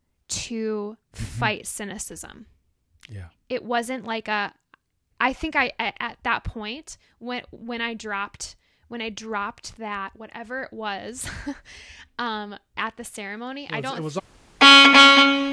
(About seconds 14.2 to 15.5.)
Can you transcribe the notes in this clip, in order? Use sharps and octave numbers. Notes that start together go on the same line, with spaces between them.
C#4
C#4